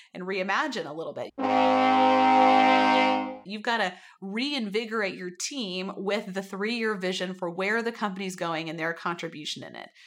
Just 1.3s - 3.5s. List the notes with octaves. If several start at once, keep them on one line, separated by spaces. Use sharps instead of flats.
G#2 C4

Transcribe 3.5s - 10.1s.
You've got to reinvigorate your team with the three year vision for where the company's going and their contribution in it.